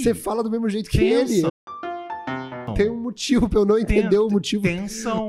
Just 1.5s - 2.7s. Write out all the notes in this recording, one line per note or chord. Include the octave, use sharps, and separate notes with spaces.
D6
F4
A5
C3
B2